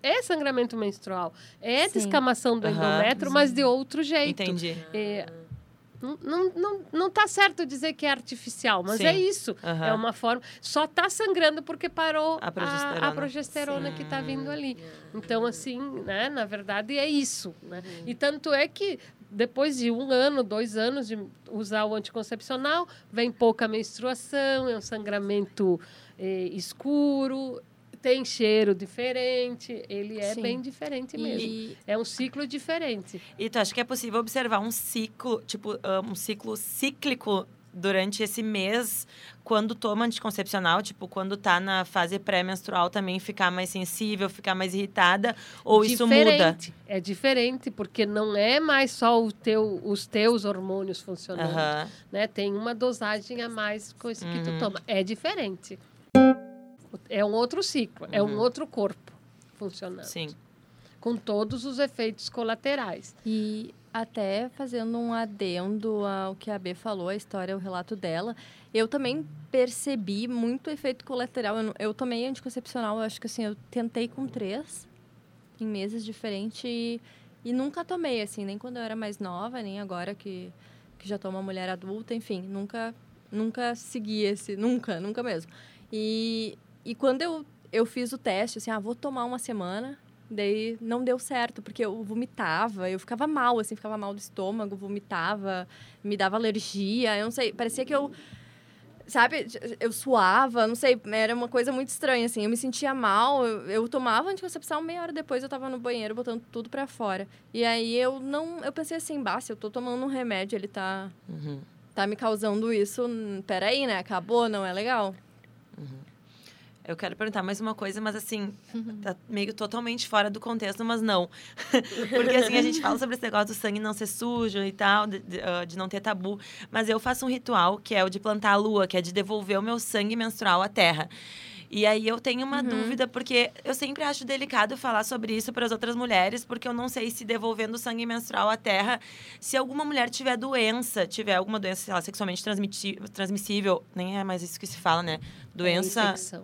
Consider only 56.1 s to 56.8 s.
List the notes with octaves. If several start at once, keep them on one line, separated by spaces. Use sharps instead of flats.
C4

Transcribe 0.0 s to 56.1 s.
É sangramento menstrual, é Sim. descamação do Aham. endométrio, mas de outro jeito. Entendi. É, não, não, não, não tá certo dizer que é artificial, mas Sim. é isso. Aham. É uma forma. Só tá sangrando porque parou A progesterona. a, progesterona que tá vindo ali. Então, assim, né, na verdade é isso. Né? E tanto é que depois de um ano, dois anos de usar o anticoncepcional, vem pouca menstruação, é um sangramento eh, escuro, tem cheiro diferente, ele é Sim. bem diferente mesmo. E É um ciclo diferente. E tu acha que é possível observar um ciclo, tipo, ah, um ciclo cíclico durante esse mês, quando toma anticoncepcional, tipo, quando tá na fase pré-menstrual também ficar mais sensível, ficar mais irritada, ou isso muda? Diferente. É diferente, porque não é mais só o teu, os teus hormônios funcionando. Né? Tem uma dosagem a mais com isso que tu Uhum. toma. É diferente.